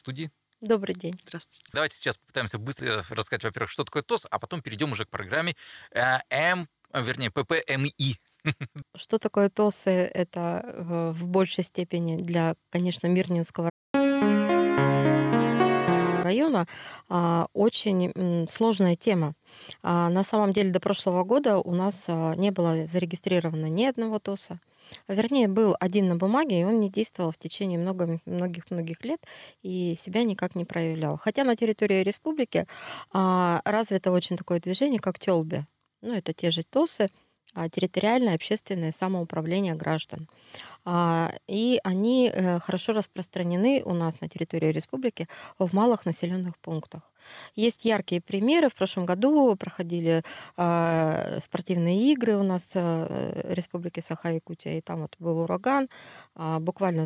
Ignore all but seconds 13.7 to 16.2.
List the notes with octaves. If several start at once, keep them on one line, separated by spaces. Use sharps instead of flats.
C#4
G#3
F4
C#3
D#4
A#3
F#4
F3